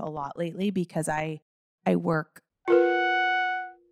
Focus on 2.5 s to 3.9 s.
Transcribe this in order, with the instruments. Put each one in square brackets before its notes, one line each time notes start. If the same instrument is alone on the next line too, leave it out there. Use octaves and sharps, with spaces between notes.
[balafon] F4 A#4 B4 [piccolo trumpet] F#5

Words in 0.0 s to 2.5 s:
a lot lately because I I work